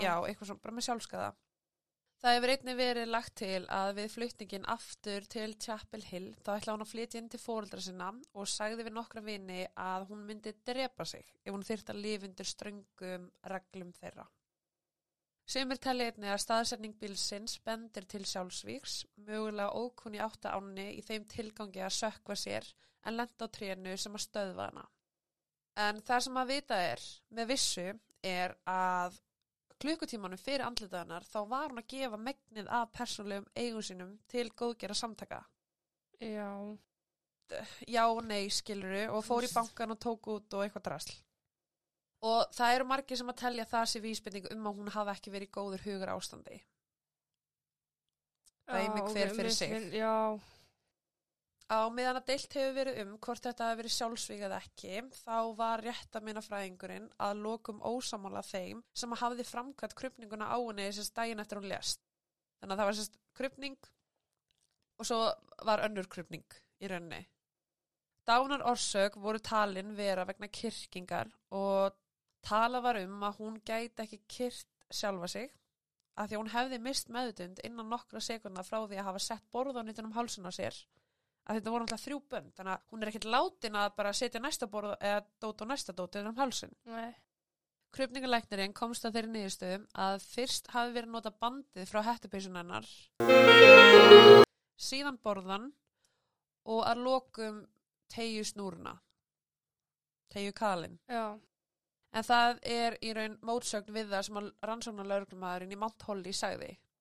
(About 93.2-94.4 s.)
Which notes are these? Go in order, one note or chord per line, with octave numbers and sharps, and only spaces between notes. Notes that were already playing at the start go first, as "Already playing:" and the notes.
Already playing: A#2
C4 C5
A#4
G#3 C5
A#4
A#2 G#4
G#4
C3 G#4